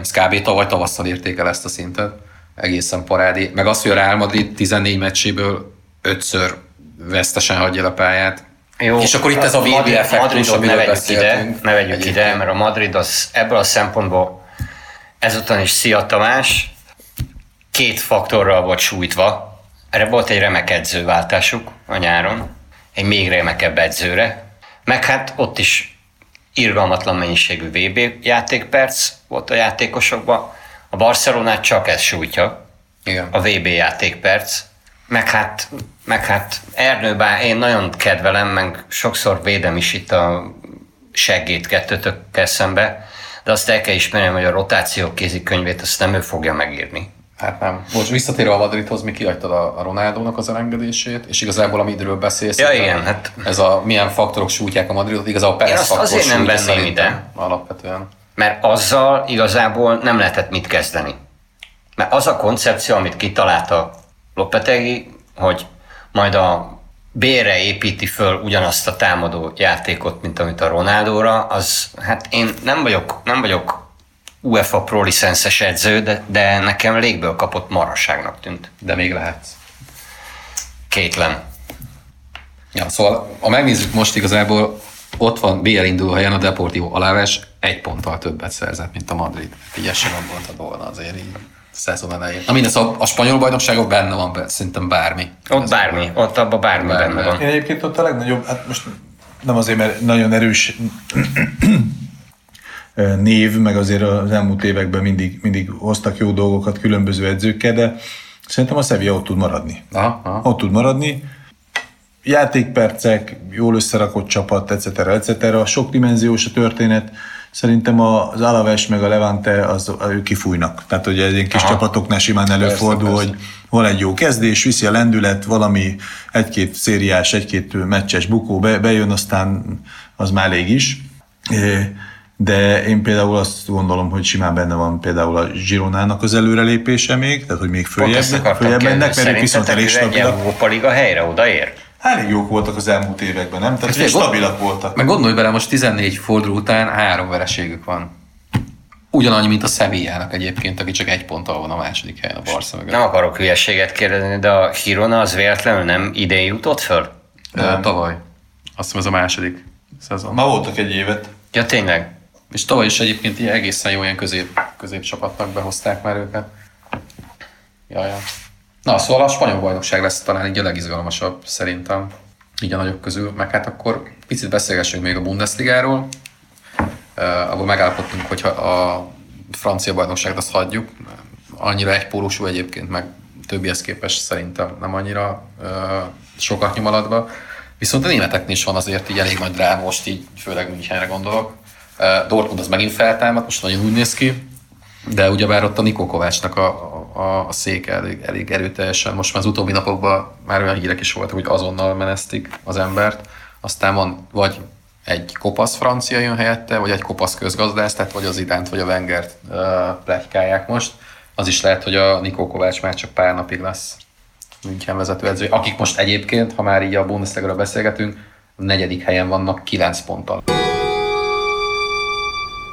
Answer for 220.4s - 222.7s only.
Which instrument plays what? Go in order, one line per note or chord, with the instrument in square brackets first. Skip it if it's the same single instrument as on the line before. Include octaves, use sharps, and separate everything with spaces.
[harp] F#4 B4 [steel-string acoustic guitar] G#4 [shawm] D6